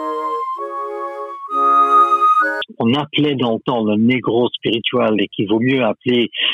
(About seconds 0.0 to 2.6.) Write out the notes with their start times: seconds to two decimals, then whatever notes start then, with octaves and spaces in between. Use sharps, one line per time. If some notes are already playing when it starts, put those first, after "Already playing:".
Already playing: D#4 A#4 C#5 C6
0.56 F4 G#4 C#5 C#6
1.48 C#4 F4 G#4 D#6
2.40 D#4 G#4 C#5 F#6